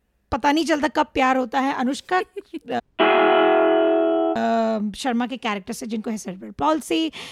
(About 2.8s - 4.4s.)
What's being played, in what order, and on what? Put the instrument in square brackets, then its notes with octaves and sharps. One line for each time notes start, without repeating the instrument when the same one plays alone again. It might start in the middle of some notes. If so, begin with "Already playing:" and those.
[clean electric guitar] E4 F#4 G#4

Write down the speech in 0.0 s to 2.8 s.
पता नहीं चलता कब प्यार होता है। अनुष्का